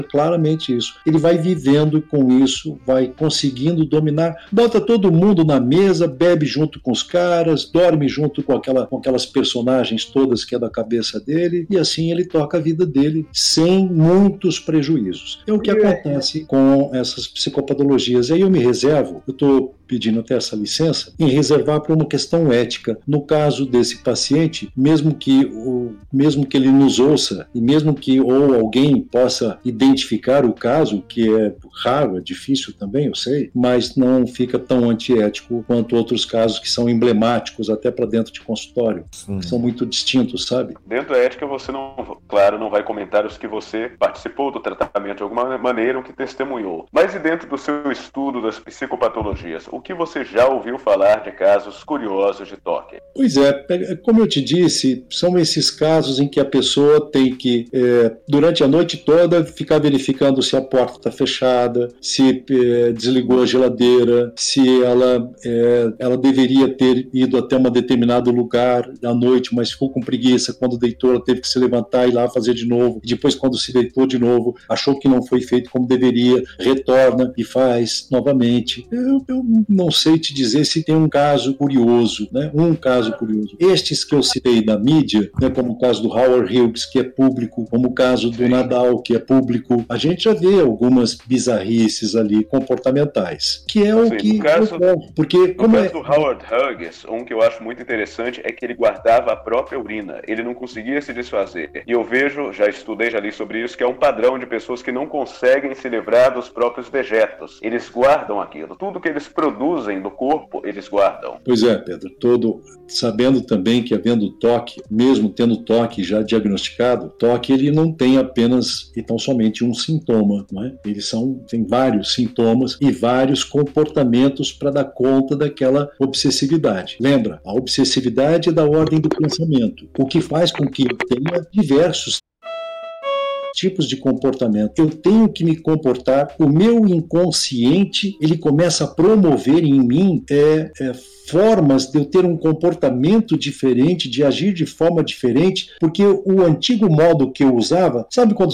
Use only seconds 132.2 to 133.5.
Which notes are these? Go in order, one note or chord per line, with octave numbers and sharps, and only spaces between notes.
E5
C#5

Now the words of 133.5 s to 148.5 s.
tipos de comportamento. Eu tenho que me comportar, o meu inconsciente ele começa a promover em mim é, é formas de eu ter um comportamento diferente, de agir de forma diferente, porque o antigo modo que eu usava, sabe quando